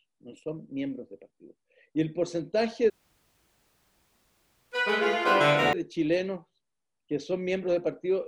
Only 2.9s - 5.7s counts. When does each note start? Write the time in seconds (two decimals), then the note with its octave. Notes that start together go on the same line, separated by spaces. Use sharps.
4.73 B4
4.87 G#3 A3
5.01 F4
5.25 G3 B3 D4 E4 B4 C5
5.40 D3
5.58 F2 B2 E3 A3 B3 A#4